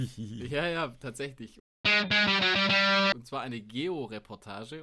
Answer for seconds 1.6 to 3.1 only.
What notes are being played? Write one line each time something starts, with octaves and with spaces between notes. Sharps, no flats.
G#3
G#3
G3
F#3
G3
G3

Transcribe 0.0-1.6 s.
Ja, ja, tatsächlich.